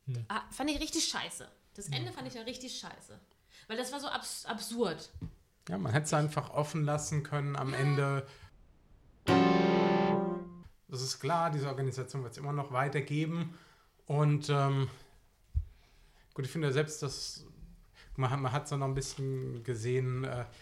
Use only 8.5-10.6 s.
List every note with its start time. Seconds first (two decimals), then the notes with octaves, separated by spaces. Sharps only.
9.28 C#2 F3 G3 C#4 F#4 A4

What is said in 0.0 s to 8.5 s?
ah, fand ich richtig scheiße. Das Ende fand ich ja richtig scheiße. Weil das war so abs absurd. Ja, man hätte es einfach offen lassen können am Ende.